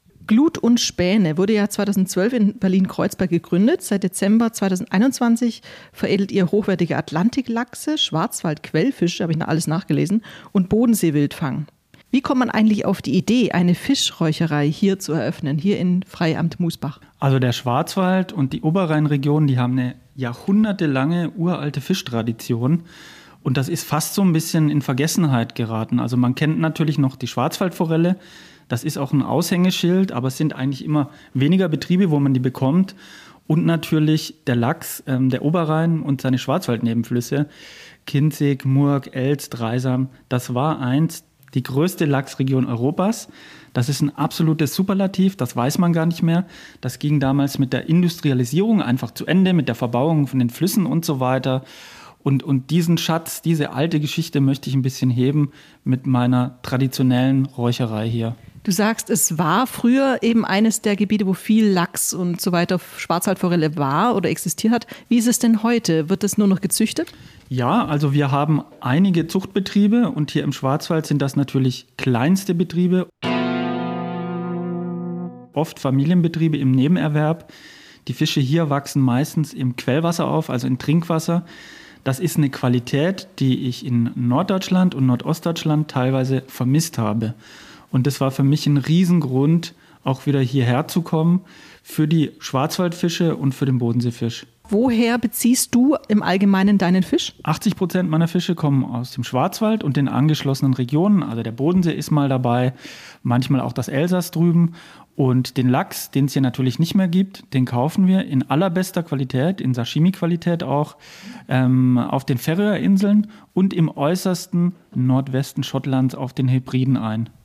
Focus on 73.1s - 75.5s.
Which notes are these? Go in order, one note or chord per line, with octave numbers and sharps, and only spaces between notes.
B2 F3 A3 B3